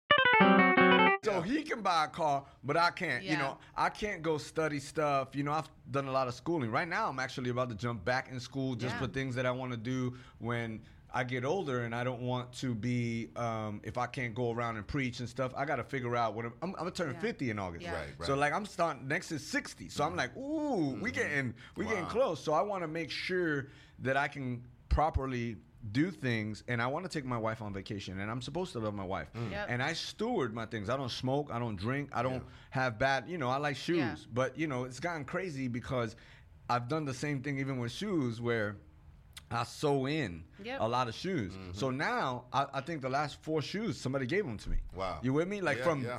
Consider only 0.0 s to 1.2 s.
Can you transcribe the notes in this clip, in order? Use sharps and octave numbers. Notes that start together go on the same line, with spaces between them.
D5
C5
B4
A4
F#3 G3 C4 G4
F#4
F#3 C4 F#4
B4
A4
G4